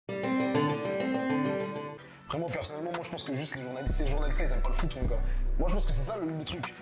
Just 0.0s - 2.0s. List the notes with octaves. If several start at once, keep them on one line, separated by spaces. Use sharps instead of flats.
G3
C4
G3
D3
D3
G3
C4
C4
D3
G3
D3
D3